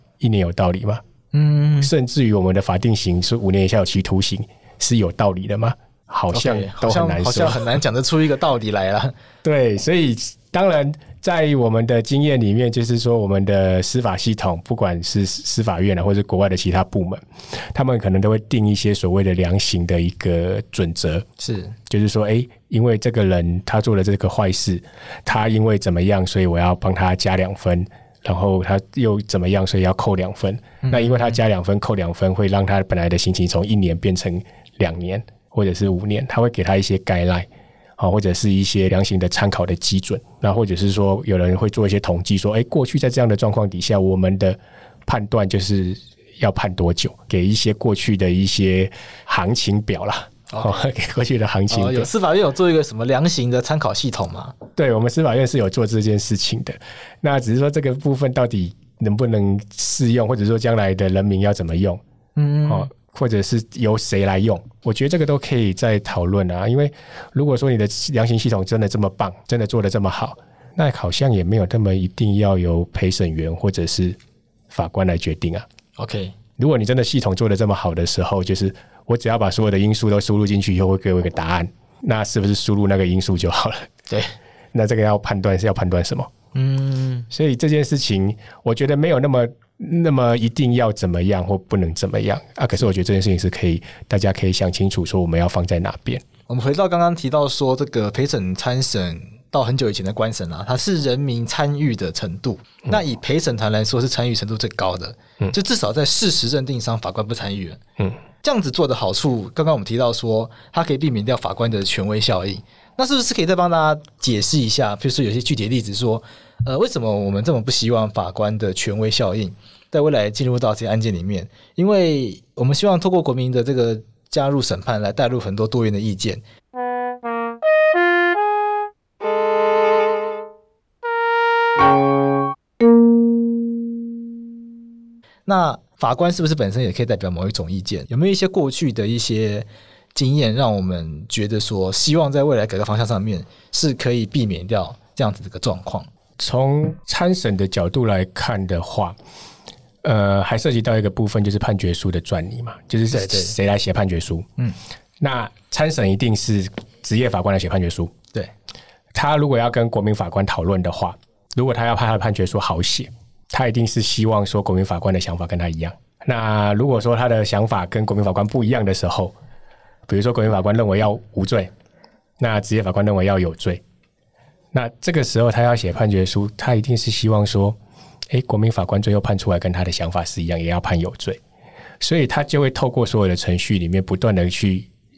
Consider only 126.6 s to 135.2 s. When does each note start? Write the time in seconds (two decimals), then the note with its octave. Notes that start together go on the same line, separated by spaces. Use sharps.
126.76 B3
127.24 A#3
127.63 D#5
127.94 F4
128.36 G#4
129.22 G#3 A4
131.05 A#4
131.79 C#3 G5 C#6
132.81 A#3 A#4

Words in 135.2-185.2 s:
那法官是不是本身也可以代表某一种意见？有没有一些过去的一些经验，让我们觉得说，希望在未来改革方向上面是可以避免掉这样子的一个状况？从参审的角度来看的话，呃，还涉及到一个部分，就是判决书的撰拟嘛，就是谁来写判决书？嗯，那参审一定是职业法官来写判决书。对，他如果要跟国民法官讨论的话，如果他要判他的判决书好写，他一定是希望说国民法官的想法跟他一样。那如果说他的想法跟国民法官不一样的时候，比如说国民法官认为要无罪，那职业法官认为要有罪。那这个时候，他要写判决书，他一定是希望说，诶，国民法官最后判出来跟他的想法是一样，也要判有罪，所以他就会透过所有的程序里面，不断的去